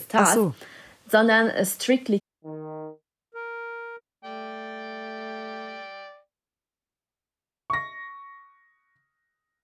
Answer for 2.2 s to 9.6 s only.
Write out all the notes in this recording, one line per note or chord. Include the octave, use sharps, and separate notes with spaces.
D#3
A#4
A3 D5 G5
C#6 A#6